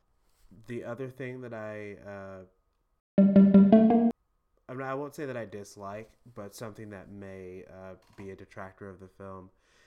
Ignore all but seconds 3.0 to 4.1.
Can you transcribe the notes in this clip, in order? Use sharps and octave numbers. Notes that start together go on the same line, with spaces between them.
G3
G3
G3
A3
A#3